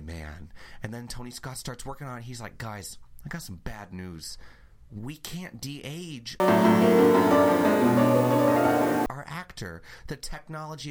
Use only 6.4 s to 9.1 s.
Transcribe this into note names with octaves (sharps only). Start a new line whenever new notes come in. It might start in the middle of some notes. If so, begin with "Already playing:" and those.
Already playing: F#3 D5
A2
A2
A#3
D3
F#2
F#2 D5
F3
G#3
B2
D4 C#5
B3
D3 C#5
D5
D#2 D#5
F5
D#2 F#5
F3